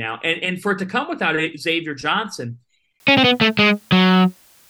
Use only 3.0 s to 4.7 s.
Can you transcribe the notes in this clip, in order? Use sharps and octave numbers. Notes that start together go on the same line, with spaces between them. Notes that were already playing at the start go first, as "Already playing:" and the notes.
C#4
C4
B3
A3
G#3
F#3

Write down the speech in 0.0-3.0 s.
now. And, and for it to come without Xavier Johnson